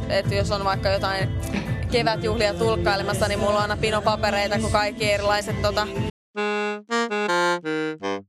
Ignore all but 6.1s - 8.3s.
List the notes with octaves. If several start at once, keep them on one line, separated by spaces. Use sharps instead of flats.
G#3
A#3
G#3
F3
D#3
G2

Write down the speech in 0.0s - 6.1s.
et jos on vaikka jotain kevätjuhlia tulkkailemassa, niin mulla on aina pinopapereita, kun kaikki erilaiset tota,